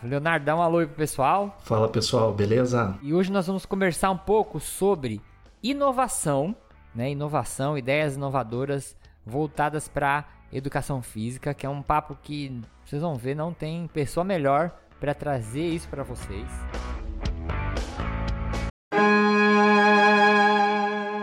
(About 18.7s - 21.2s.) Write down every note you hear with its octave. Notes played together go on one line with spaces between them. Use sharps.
G#3 G#5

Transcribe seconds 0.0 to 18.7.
Leonardo, dá um alô aí pro pessoal. Fala pessoal, beleza? E hoje nós vamos conversar um pouco sobre inovação, né? Inovação, ideias inovadoras voltadas para educação física, que é um papo que vocês vão ver, não tem pessoa melhor para trazer isso para vocês.